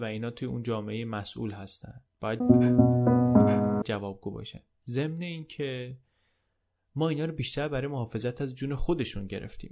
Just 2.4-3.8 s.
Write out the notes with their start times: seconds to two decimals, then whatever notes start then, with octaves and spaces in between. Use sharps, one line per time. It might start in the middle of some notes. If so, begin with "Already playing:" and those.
Already playing: B3
2.49 B2
2.78 B2
3.07 B3
3.35 G#2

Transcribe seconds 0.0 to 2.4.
اینا توی اون جامعه مسئول هستن. باید